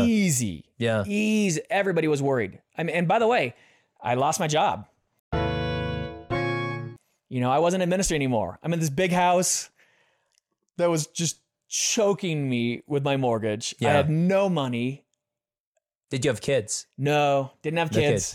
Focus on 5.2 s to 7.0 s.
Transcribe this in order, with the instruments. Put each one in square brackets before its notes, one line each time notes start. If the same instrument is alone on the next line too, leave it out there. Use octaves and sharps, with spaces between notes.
[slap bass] D#2 G#2 C3 [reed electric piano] E4 A4 F5 [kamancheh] B4 C#5
[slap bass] A#2 D3 [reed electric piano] C4 F4 C#5 [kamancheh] G#5 C#6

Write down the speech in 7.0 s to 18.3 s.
You know, I wasn't administrating anymore. I'm in this big house that was just choking me with my mortgage. Yeah. I had no money. Did you have kids? No, didn't have No kids.